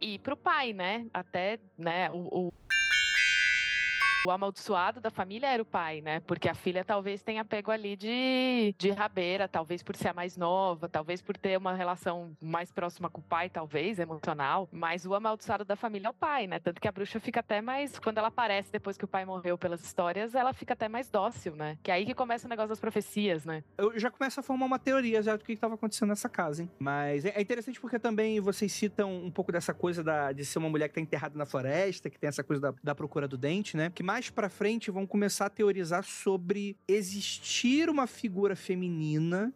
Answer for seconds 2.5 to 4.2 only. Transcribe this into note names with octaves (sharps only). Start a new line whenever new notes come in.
G6 A6 D7 F7
F#6 G#6 A6 C#7 G7
G#6 A6 B6 C7 D#7 E7
C#6 G6 C7 C#7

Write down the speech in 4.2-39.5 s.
o amaldiçoado da família era o pai, né? Porque a filha talvez tenha pego ali de, de rabeira, talvez por ser a mais nova, talvez por ter uma relação mais próxima com o pai, talvez, emocional, mas o amaldiçoado da família é o pai, né? Tanto que a bruxa fica até mais. Quando ela aparece depois que o pai morreu pelas histórias, ela fica até mais dócil, né? Que é aí que começa o negócio das profecias, né? Eu já começo a formar uma teoria já do que estava acontecendo nessa casa, hein? Mas é, é interessante porque também vocês citam um pouco dessa coisa da, de ser uma mulher que tá enterrada na floresta, que tem essa coisa da, da procura do dente, né? Que mais pra frente vão começar a teorizar sobre existir uma figura feminina